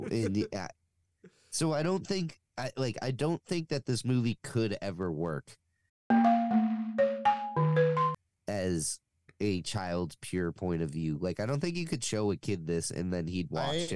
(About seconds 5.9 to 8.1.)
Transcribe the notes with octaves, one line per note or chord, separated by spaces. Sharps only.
A#3
F5
A3
C#5
G#5
D#3
B4
C6